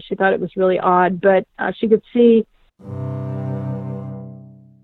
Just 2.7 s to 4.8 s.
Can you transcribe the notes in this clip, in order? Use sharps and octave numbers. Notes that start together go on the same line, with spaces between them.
G2 C3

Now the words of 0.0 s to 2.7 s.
She thought it was really odd, but uh, she could see